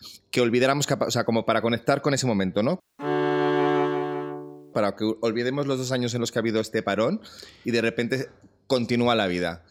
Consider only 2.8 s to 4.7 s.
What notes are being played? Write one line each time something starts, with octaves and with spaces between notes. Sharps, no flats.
D3 F#4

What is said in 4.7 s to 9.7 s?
Para que olvidemos los dos años en los que ha habido este parón y de repente continúa la vida.